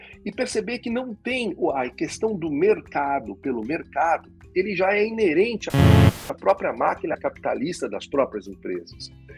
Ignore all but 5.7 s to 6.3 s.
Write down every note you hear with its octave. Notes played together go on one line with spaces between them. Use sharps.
F2 A2 C#3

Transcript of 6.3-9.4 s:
à própria máquina capitalista das próprias empresas.